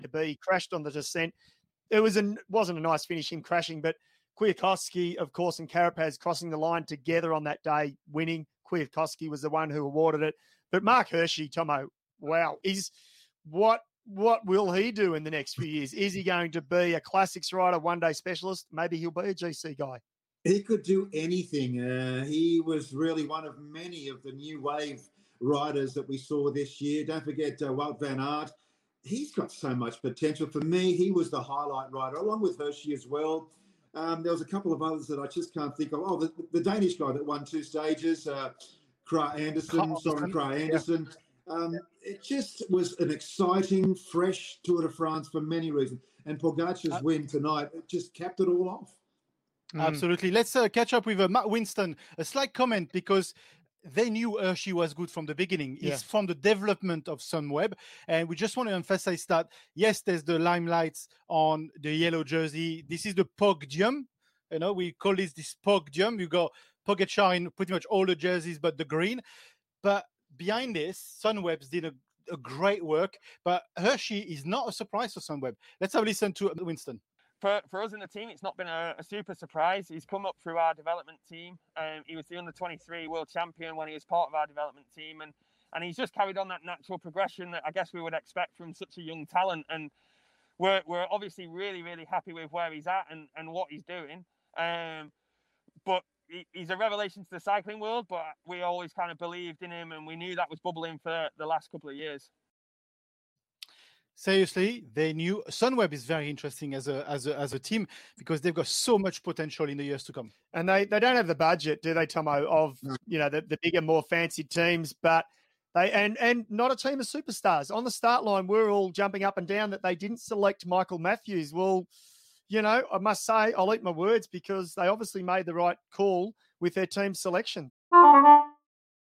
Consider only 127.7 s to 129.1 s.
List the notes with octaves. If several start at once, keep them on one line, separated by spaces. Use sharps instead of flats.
F4
D4
C#4
D4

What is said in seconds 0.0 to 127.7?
to hmm. be. He crashed on the descent. It was an wasn't a nice finish, him crashing, but Kwiatkowski, of course, and Carapaz crossing the line together on that day, winning. Kwiatkowski was the one who awarded it. But Marc Hirschi, Tomo, wow, is what what will he do in the next few years? Is he going to be a classics rider, one day specialist? Maybe he'll be a GC guy. He could do anything. Uh, he was really one of many of the new wave riders that we saw this year. Don't forget uh, Wout van Aert. He's got so much potential. For me, he was the highlight rider, along with Hirschi as well. Um, there was a couple of others that I just can't think of. Oh, the, the Danish guy that won two stages, uh, Anderson, Soren Andersen, Kra yeah. Anderson. Um, it just was an exciting, fresh Tour de France for many reasons. And Pogacar's Uh, win tonight it just capped it all off. Absolutely. Let's uh, catch up with uh, Matt Winston. A slight comment because they knew Hirschi was good from the beginning. Yeah. It's from the development of Sunweb. And we just want to emphasize that, yes, there's the limelights on the yellow jersey. This is the podium. You know, we call this this podium. You got Pogacar in pretty much all the jerseys but the green. But behind this, Sunweb's did a, a great work. But Hirschi is not a surprise for Sunweb. Let's have a listen to Winston. For, for us in the team, it's not been a, a super surprise. He's come up through our development team. Um, he was the under 23 world champion when he was part of our development team, and and he's just carried on that natural progression that I guess we would expect from such a young talent. And we're we're obviously really really happy with where he's at and and what he's doing. Um, but he, he's a revelation to the cycling world. But we always kind of believed in him, and we knew that was bubbling for the last couple of years. Seriously they knew sunweb is very interesting as a as a as a team because they've got so much potential in the years to come And they, they don't have the budget, do they, Tomo, of you know the, the bigger, more fancy teams, but they and and not a team of superstars. On the start line, we're all jumping up and down that they didn't select Michael Matthews. Well, you know, I must say I'll eat my words because they obviously made the right call with their team selection.